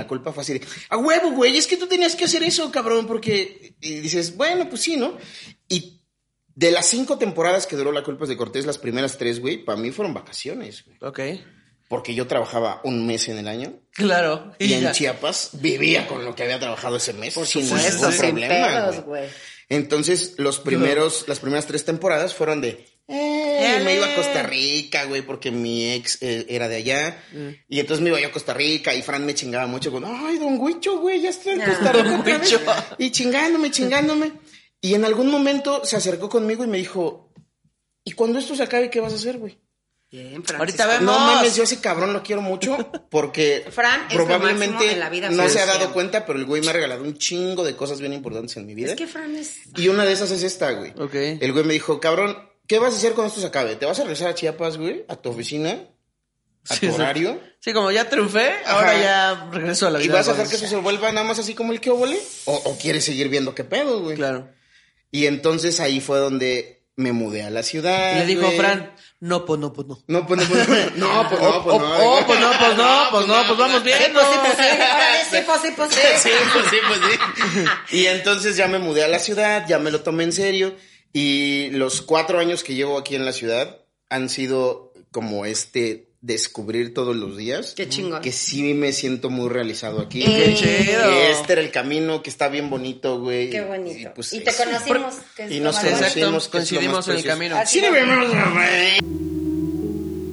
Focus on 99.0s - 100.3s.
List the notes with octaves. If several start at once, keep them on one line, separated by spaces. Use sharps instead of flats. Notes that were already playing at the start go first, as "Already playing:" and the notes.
Already playing: E2 D#3 E3 F#3 E4 F#4
D#4
D#4
D#4
E3 E4
F#4
G#3 G#4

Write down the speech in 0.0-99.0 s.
la culpa fue así de, a huevo, güey, es que tú tenías que hacer eso, cabrón, porque, y dices, bueno, pues sí, ¿no? Y de las cinco temporadas que duró la culpa de Cortés, las primeras tres, güey, para mí fueron vacaciones, güey. Ok. Porque yo trabajaba un mes en el año Claro. y en. Chiapas vivía con lo que había trabajado ese mes sin supuesto, ningún sin problema. pedos, güey. Entonces, los primeros, las primeras tres temporadas fueron de, eh, me iba a Costa Rica, güey, porque mi ex eh, era de allá. Y entonces me iba yo a Costa Rica y Fran me chingaba mucho con, ay, don Huicho, güey, ya está en Costa Rica otra vez". Huicho. Y chingándome, chingándome. Y en algún momento se acercó conmigo y me dijo, ¿y cuando esto se acabe, qué vas a hacer, güey? Bien, Francisco. Ahorita vemos. No mames, yo ese cabrón lo quiero mucho porque Fran probablemente la vida, no se ha dado cuenta, pero el güey me ha regalado un chingo de cosas bien importantes en mi vida. Es que Fran es... Y una de esas es esta, güey. Ok. El güey me dijo, cabrón, ¿qué vas a hacer cuando esto se acabe? ¿Te vas a regresar a Chiapas, güey? ¿A tu oficina? ¿A Sí, tu horario? Sí, como ya triunfé, ahora ya regreso a la ¿Y vida. vas a hacer que eso se vuelva nada más así como el que óvole? ¿O, ¿O quieres seguir viendo qué pedo, güey? Claro. Y entonces ahí fue donde me mudé a la ciudad. Y le dijo güey. Fran, no, pues no, pues no. No, pues no, pues no. No, pues no, pues Oh, no. oh, pues no, pues no, pues no, pues vamos bien. Pues sí, pues sí, pues sí, pues sí. Sí, pues sí, pues sí. Y entonces ya me mudé a la ciudad, ya me lo tomé en serio. Y los cuatro años que llevo aquí en la ciudad han sido como este descubrir todos los días. Qué chingón. Que sí me siento muy realizado aquí. Qué chido. Que este era el camino, que está bien bonito, güey. Qué bonito. pues, y te sí. conocimos. que es Y nos conocimos, que es lo coincidimos en el camino. Así Sí, debemos, güey.